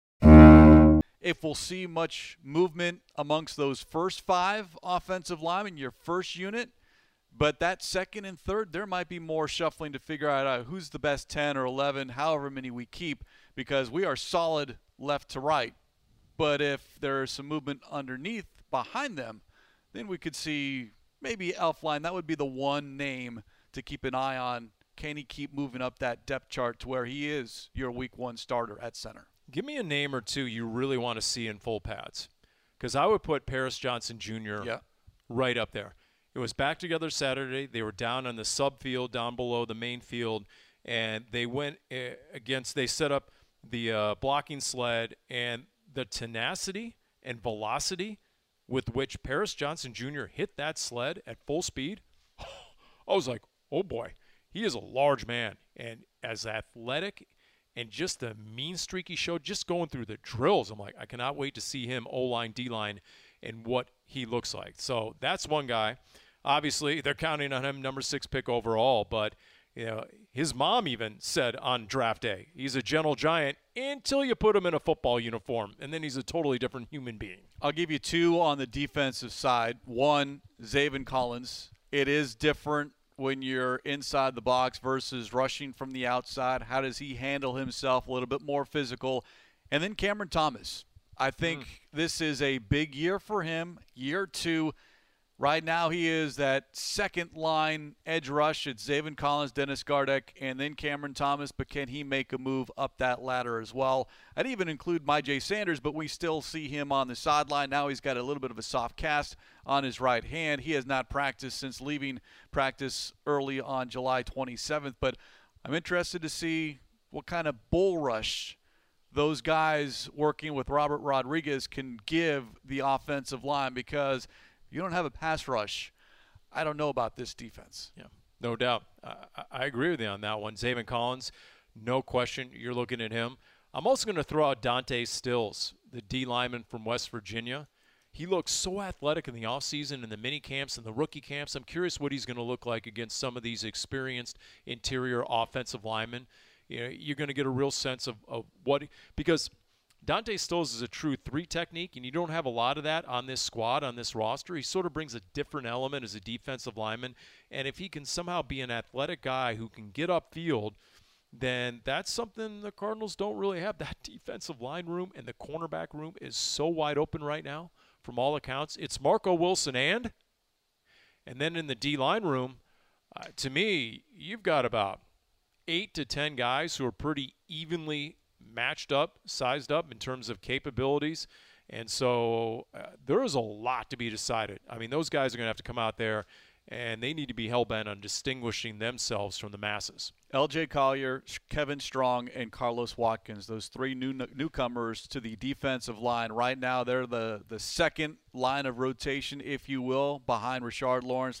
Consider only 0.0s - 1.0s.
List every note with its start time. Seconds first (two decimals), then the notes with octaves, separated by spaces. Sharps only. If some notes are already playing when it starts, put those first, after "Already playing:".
0.25 D#2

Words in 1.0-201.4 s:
if we'll see much movement amongst those first five offensive linemen, your first unit but that second and third, there might be more shuffling to figure out uh, who's the best 10 or 11, however many we keep, because we are solid left to right. But if there's some movement underneath behind them, then we could see maybe Elflein. That would be the one name to keep an eye on. Can he keep moving up that depth chart to where he is your week one starter at center? Give me a name or two you really want to see in full pads. Because I would put Paris Johnson Jr. Yeah. right up there. It was back together Saturday. They were down on the subfield, down below the main field, and they went uh, against. They set up the uh, blocking sled and the tenacity and velocity with which Paris Johnson Jr. hit that sled at full speed. I was like, oh boy, he is a large man and as athletic and just the mean streak he showed just going through the drills. I'm like, I cannot wait to see him O line, D line, and what he looks like. So that's one guy obviously they're counting on him number six pick overall, but you know his mom even said on draft day he's a gentle giant until you put him in a football uniform, and then he's a totally different human being. I'll give you two on the defensive side. One, Zaven Collins. It is different when you're inside the box versus rushing from the outside? How does he handle himself a little bit more physical? And then Cameron Thomas. I think mm. this is a big year for him. Year two Right now, he is that second line edge rush. It's Zaven Collins, Dennis Gardeck, and then Cameron Thomas. But can he make a move up that ladder as well? I'd even include Myjai Sanders, but we still see him on the sideline. Now he's got a little bit of a soft cast on his right hand. He has not practiced since leaving practice early on July 27th. But I'm interested to see what kind of bull rush those guys working with Robert Rodriguez can give the offensive line because– you don't have a pass rush. I don't know about this defense. Yeah, no doubt. I, I agree with you on that one. Zaven Collins, no question. You're looking at him. I'm also going to throw out Dante Stills, the D lineman from West Virginia. He looks so athletic in the offseason and the mini camps and the rookie camps. I'm curious what he's going to look like against some of these experienced interior offensive linemen. You know, you're going to get a real sense of, of what because– Dante Stills is a true three technique, and you don't have a lot of that on this squad, on this roster. He sort of brings a different element as a defensive lineman. And if he can somehow be an athletic guy who can get upfield, then that's something the Cardinals don't really have. That defensive line room and the cornerback room is so wide open right now, from all accounts. It's Marco Wilson and, and then in the D line room, uh, to me, you've got about eight to ten guys who are pretty evenly matched up, sized up in terms of capabilities. And so uh, there is a lot to be decided. I mean, those guys are going to have to come out there and they need to be hell bent on distinguishing themselves from the masses. LJ Collier, Kevin Strong, and Carlos Watkins, those three new newcomers to the defensive line. Right now, they're the, the second line of rotation, if you will, behind Rashard Lawrence,